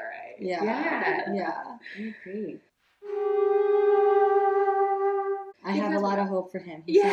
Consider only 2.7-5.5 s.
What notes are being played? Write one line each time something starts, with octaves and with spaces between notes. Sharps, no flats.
G4 G#4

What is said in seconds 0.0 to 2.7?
right. Yeah. Yeah. Yeah. I agree.